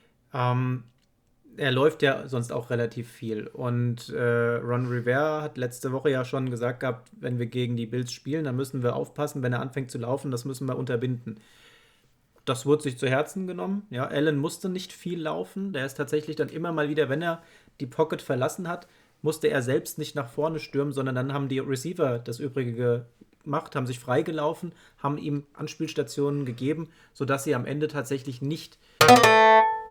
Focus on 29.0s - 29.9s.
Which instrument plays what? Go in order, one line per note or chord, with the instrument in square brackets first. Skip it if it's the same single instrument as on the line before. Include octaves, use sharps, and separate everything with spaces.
[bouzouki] D#3
B3
A#3
A3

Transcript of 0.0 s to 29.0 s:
ähm, er läuft ja sonst auch relativ viel. Und äh, Ron Rivera hat letzte Woche ja schon gesagt gehabt, wenn wir gegen die Bills spielen, dann müssen wir aufpassen, wenn er anfängt zu laufen, das müssen wir unterbinden. Das wurde sich zu Herzen genommen. Ja, Allen musste nicht viel laufen. Der ist tatsächlich dann immer mal wieder, wenn er die Pocket verlassen hat, musste er selbst nicht nach vorne stürmen, sondern dann haben die Receiver das Übrige gemacht, haben sich freigelaufen, haben ihm Anspielstationen gegeben, sodass sie am Ende tatsächlich nicht